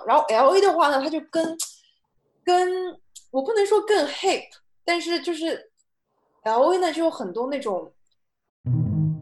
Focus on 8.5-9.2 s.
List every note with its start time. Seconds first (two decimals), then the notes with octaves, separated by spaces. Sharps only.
8.66 B2
8.73 D#3
8.79 B2
8.86 G#2
8.93 D#3